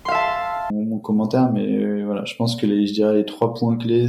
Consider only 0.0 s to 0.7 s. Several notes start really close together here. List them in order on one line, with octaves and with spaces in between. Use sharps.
C6 F5 E5 A5